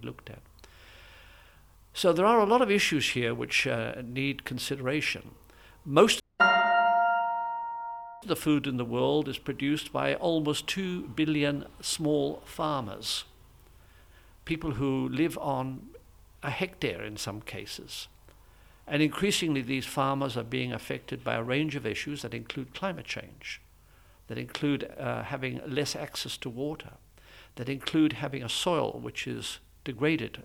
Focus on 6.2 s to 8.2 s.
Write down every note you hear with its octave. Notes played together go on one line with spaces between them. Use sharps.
F5 A#5 F6